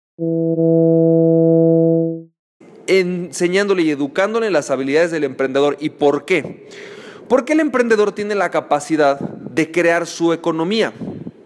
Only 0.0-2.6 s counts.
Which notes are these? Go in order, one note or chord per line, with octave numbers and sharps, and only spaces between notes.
E3
E3